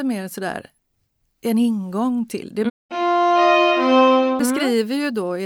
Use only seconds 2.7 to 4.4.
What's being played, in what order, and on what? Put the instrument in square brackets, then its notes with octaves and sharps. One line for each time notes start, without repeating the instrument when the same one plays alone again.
[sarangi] F4
[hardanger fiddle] D#5
[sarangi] C4 [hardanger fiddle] C5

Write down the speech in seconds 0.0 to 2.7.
mer sådär en ingång till. Det Mm.